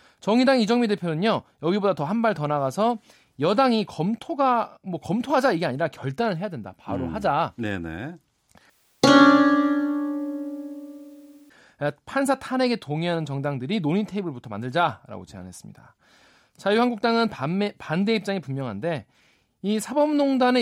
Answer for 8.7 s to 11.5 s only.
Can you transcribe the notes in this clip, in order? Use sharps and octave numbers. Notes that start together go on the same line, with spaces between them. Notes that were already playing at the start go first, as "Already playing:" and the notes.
C#4 D4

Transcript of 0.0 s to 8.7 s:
정의당 이정미 대표는요 여기보다 더한발더 나가서 여당이 검토가 뭐 검토하자 이게 아니라 결단을 해야 된다 바로 음. 하자 네네.